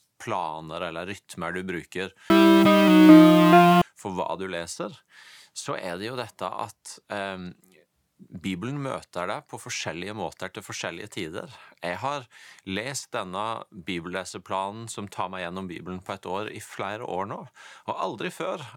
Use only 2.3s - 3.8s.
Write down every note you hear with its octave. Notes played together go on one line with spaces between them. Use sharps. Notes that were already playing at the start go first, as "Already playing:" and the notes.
Already playing: G3 E4
G3 D#4
F#3
F3 D#4
F4